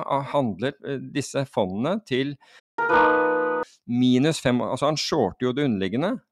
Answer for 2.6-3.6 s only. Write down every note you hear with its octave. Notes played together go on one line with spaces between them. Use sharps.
A#4
F3 A#3 D#4 B4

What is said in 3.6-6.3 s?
minus fem Altså han shorter jo det underliggende